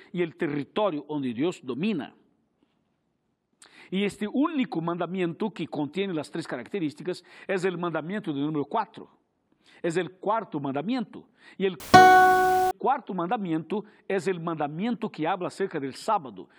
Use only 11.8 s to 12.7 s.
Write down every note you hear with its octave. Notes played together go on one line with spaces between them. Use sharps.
F#4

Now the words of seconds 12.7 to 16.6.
cuarto mandamiento es el mandamiento que habla acerca del sábado,